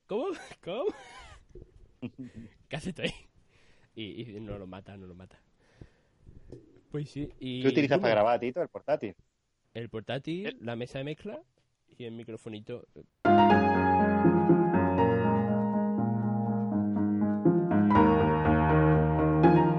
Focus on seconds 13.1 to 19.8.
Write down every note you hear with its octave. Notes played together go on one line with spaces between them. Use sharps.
G#2 F4 F5
A#5
F#2 G#4 G#5
F#2
G#3
F3
F3
F#2
A#2 A#4 A#5
G#3
G#3
G#3
A#2
G#3
G#3
G#2
G#2
G#3
F3
G#2
B5
D#2 A#4 A#5
D#2
D#2
D#3
D#2
D#3
F3 G#5
A#5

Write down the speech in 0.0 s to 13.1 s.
¿Cómo? ¿Cómo? ¿Qué haces tú ahí? Y, y no lo mata, no lo mata. Pues sí. Y ¿Qué utilizas para grabar, Tito? El portátil. El portátil, la mesa de mezcla y el microfonito.